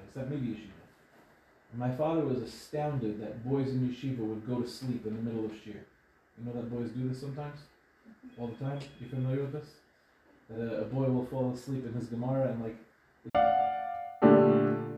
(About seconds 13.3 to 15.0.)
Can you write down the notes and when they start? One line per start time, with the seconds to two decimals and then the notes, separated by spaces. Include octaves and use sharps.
13.35 D5 F5 F#5
14.22 A#2 D3 A3 D4 G4 A4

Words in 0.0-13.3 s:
except maybe yeshiva. And my father was astounded that boys in yeshiva would go to sleep in the middle of shiur. You know that boys do this sometimes? All the time? You familiar with this? That a, a boy will fall asleep in his Gemara and like, the